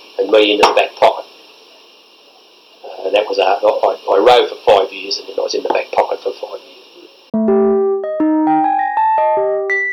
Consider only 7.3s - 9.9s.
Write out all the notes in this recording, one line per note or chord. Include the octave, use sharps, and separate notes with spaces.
A3
G4
D#5
D#4
G5
G#5
A#6
A5
D#5
G4
B6